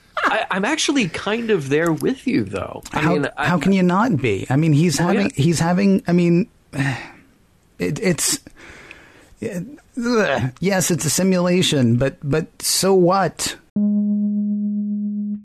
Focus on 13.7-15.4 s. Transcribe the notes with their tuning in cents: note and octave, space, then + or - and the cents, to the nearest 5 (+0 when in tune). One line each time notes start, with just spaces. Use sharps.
G#3 -5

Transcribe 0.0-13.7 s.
I, I'm actually kind of there with you, though. I how, mean, I- how can you not be? I mean, he's Well, having, yeah. he's having, I mean, it, it's, it, yes, it's a simulation, but, but so what?